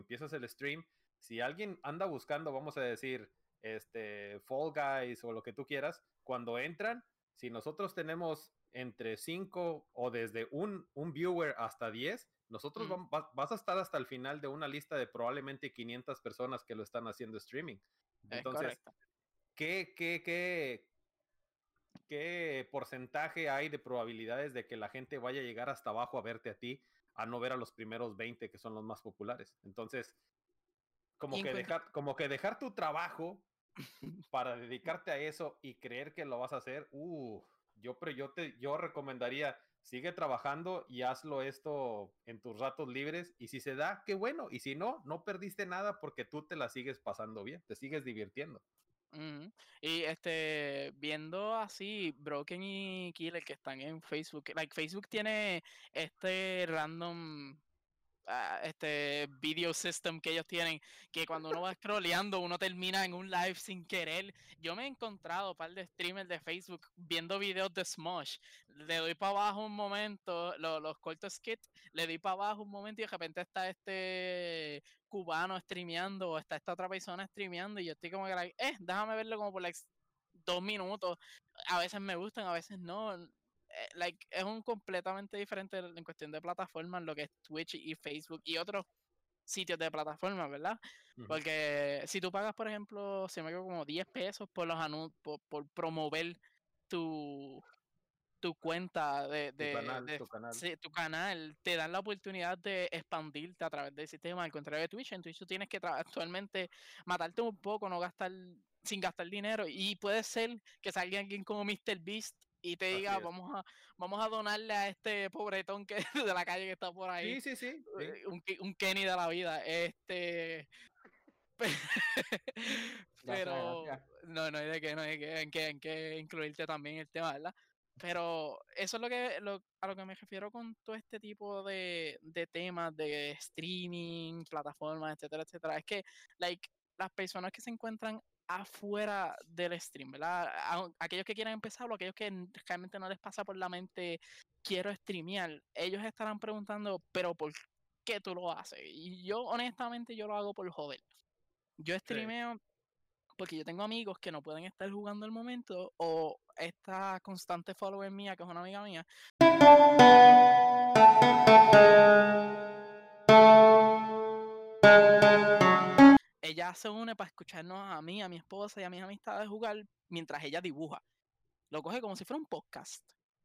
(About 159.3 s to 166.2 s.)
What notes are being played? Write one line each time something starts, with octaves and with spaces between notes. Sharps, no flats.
E4
D4
B3
A3
B3
A3
G#3
A3
G#3
G#3
F#3
C#4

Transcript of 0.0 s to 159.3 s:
empiezas el stream, si alguien anda buscando, vamos a decir, este, Fall Guys o lo que tú quieras, cuando entran, si nosotros tenemos entre 5 o desde un, un viewer hasta 10, nosotros Mm. vam- vas, vas a estar hasta el final de una lista de probablemente 500 personas que lo están haciendo streaming. Es Entonces. ¿qué, qué, qué, qué porcentaje hay de probabilidades de que la gente vaya a llegar hasta abajo a verte a ti, a no ver a los primeros 20 que son los más populares? Entonces, como que, dejar, como que dejar tu trabajo para dedicarte a eso y creer que lo vas a hacer, uh, yo, pero yo, te, yo recomendaría, sigue trabajando y hazlo esto en tus ratos libres y si se da, qué bueno, y si no, no perdiste nada porque tú te la sigues pasando bien, te sigues divirtiendo. Ujú. Y este, viendo así, Broken y Killer que están en Facebook, like Facebook tiene este random ah, este video system que ellos tienen, que cuando uno va scrolleando, uno termina en un live sin querer. Yo me he encontrado un par de streamers de Facebook viendo videos de Smosh. Le doy para abajo un momento, lo- los cortos skits, le doy para abajo un momento y de repente está este cubano streameando o está esta otra persona streameando y yo estoy como que, eh, déjame verlo como por like dos minutos. A veces me gustan, a veces no. Eh, Like, es un completamente diferente en cuestión de plataformas lo que es Twitch y Facebook y otros sitios de plataformas, ¿verdad? Porque si tú pagas, por ejemplo, se me quedó como 10 pesos por los anuncios, por, por promover tu, tu cuenta de, Tu de- canal, de- tu canal. sí, tu canal, te dan la oportunidad de expandirte a través del sistema, al contrario de Twitch, en Twitch tú tienes que actualmente matarte un poco, no gastar, sin gastar dinero, y puede ser que salga alguien como MrBeast y te Así diga, es. vamos a, vamos a donarle a este pobretón que de la calle que está por ahí Sí, sí, sí. eh, un, un Kenny de la vida. Este. Pero. gracias. No, no hay de qué, no hay de qué, en qué, en qué incluirte también el tema, ¿verdad? Pero eso es lo que lo- a lo que me refiero con todo este tipo de, de temas de streaming, plataformas, etcétera, etcétera. Es que, like, las personas que se encuentran afuera del stream, ¿verdad? A- Aquellos que quieran empezarlo, aquellos que realmente no les pasa por la mente quiero streamear, ellos estarán preguntando, pero ¿por qué tú lo haces? Y yo, honestamente, yo lo hago por joder. Yo streameo porque yo tengo amigos que no pueden estar jugando al momento o esta constante follower mía, que es una amiga mía,